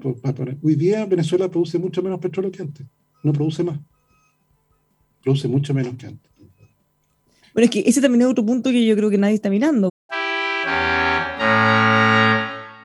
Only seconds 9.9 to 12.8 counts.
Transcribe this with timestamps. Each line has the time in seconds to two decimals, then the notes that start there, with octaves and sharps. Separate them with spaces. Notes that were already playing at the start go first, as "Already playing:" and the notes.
10.11 E4 G4
10.65 E2 C#4 G4
11.39 A2 C#4 A#5